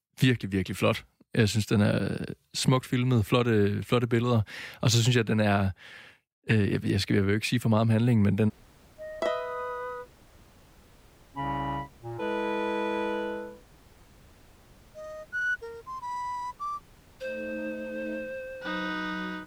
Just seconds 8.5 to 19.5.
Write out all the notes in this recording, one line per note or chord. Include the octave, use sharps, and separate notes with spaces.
D#5
B4 D#5 E5 D#6
C2 C#3 C#4 B5
A#2
G#3 E4 A4 B4
D#5
F#6
A#4
C6
B5
D6
A3 D#4 C5
F#3 D#4 B4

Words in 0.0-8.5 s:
virkelig, virkelig flot. Jeg synes, den er smukt filmet, flotte, flotte billeder. Og så synes jeg, den er... Øh, jeg, jeg skal jeg vil jo ikke sige for meget om handlingen, men den